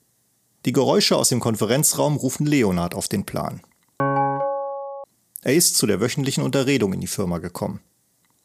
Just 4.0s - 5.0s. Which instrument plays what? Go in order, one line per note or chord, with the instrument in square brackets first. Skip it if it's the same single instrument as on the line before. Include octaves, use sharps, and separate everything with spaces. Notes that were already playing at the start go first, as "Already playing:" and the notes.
Already playing: [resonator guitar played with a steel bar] C#3 [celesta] C#5 C#6
[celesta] G#5
C#5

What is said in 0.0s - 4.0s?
Die Geräusche aus dem Konferenzraum rufen Leonard auf den Plan.